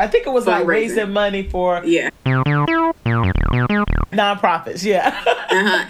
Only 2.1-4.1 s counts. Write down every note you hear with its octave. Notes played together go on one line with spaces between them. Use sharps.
C3
D3
E4
A#2
F#2
D#1
B2
G#3
D#1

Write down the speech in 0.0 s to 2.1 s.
I think it was like raising money for yeah.